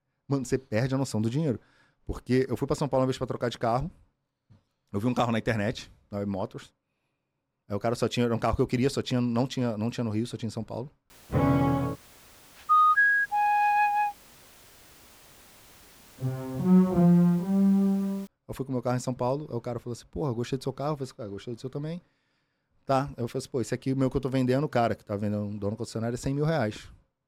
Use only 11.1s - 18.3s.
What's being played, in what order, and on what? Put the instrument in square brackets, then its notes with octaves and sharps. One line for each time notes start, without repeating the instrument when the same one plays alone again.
[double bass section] F1 B2 D3 E3 C#4
[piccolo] D#6
G#6
G#5
[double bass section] C3
F#3
F3
G3